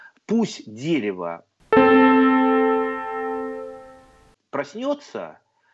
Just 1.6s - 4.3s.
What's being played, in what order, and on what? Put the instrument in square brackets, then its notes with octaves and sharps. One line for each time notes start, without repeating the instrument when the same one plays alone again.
[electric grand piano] C4 A4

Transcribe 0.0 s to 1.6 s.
Пусть дерево